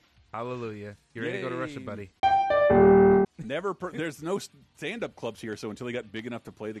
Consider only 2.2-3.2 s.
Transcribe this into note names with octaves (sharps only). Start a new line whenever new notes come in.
G5
D5
D#1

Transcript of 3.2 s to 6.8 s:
Never. Per- there's no stand-up clubs here, so until he got big enough to play the